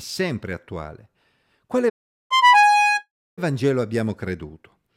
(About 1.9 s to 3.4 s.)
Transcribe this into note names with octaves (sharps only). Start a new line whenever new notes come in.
C6
B5
G#5